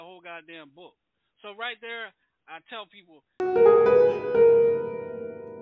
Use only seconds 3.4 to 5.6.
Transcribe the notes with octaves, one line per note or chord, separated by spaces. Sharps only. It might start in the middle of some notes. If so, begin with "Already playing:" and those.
Already playing: F#4
A#4
G#4
B4
A#4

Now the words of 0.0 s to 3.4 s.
whole goddamn book? So right there, I tell people,